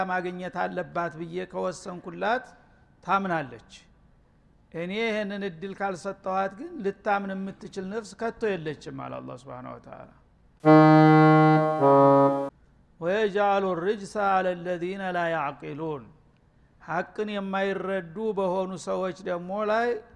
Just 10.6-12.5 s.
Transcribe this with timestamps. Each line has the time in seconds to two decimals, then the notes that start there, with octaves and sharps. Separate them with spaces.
10.66 D#3
11.80 C#3